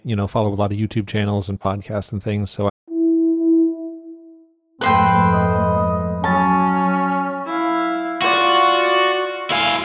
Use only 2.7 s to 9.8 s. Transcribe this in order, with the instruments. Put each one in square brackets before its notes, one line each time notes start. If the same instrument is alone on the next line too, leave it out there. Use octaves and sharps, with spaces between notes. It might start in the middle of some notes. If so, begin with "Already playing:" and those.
[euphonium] E4
E4
[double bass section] F2 G#2 A3 [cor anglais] C4 [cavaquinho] B4 C5 G5
[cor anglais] D#5
[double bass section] F#3 [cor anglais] C#4 [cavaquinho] A5
[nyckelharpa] E4 F5
[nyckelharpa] F4 D5 [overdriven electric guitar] F#4
[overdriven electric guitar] E4 F5 [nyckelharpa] G#5